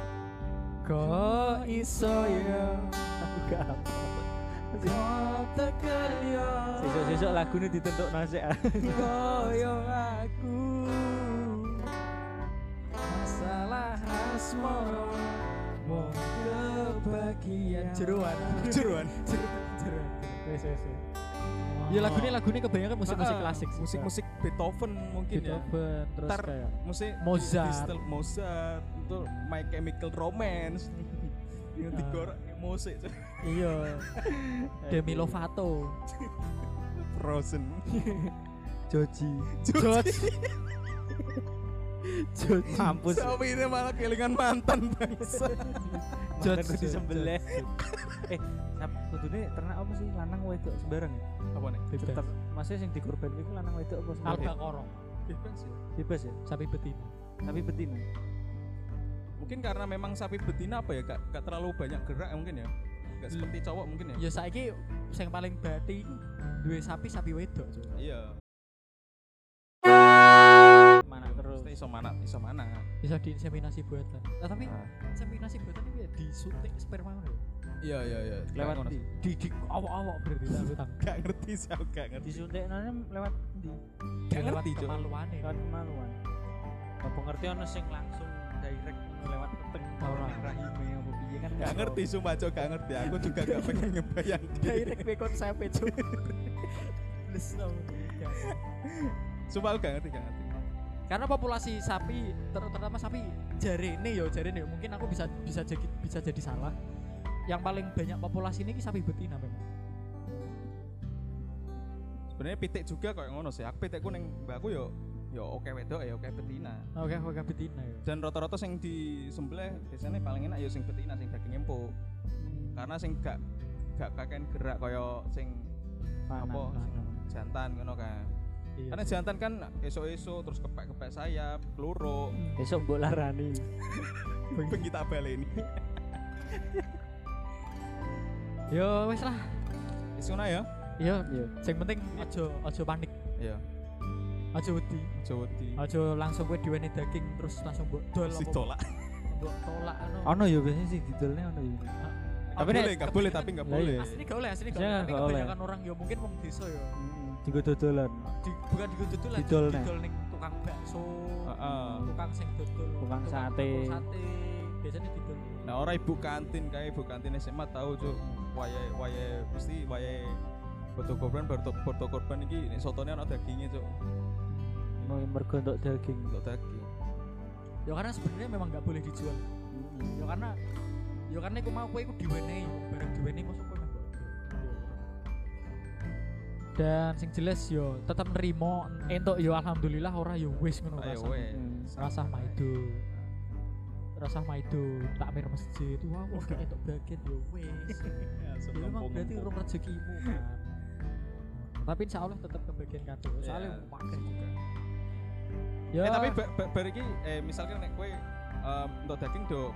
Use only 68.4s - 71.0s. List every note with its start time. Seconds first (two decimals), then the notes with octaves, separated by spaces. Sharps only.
69.85 B2 F#4